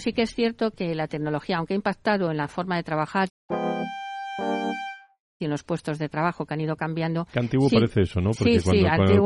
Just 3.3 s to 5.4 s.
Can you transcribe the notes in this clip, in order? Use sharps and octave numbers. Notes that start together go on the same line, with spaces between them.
F3 G#3 B3 G5
G3 A#3 D4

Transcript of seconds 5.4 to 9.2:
y en los puestos de trabajo que han ido cambiando. Qué antiguo parece eso, ¿no? Porque sí, cuando, antiguo,